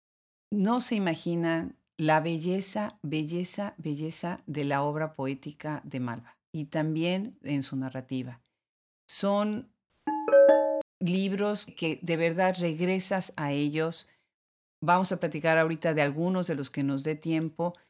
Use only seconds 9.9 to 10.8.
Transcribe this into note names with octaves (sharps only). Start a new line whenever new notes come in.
D#4
A#4 C#5
D#4 D#5